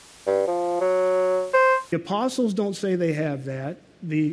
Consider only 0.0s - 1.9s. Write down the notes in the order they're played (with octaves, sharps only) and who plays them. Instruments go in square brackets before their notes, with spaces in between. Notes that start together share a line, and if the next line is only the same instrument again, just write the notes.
[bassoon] G2
F3
F#3
C5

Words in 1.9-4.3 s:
apostles don't say they have that the